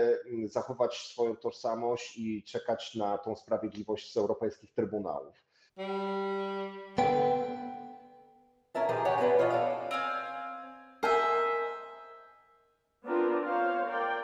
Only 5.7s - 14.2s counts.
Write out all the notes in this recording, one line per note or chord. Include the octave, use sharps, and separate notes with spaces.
G3
D3 B3 G5
C#4 E4 A#4 E5 A5
E3 F3 G4 G#4 A#4
G4 C#5 F#5 G#5
E3 F#3 B3 D4 B4
F4 C#5 D#5 F#5
A4 D5 F5
C4 F5 G#5
A#4 C5 D#5 E5 G#5
B3 C4 D4 F4 A#4 B4
C5 C#5 F5
A#4 D5 G5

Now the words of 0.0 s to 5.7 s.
mm, zachować swoją tożsamość i czekać na tą sprawiedliwość z europejskich trybunałów.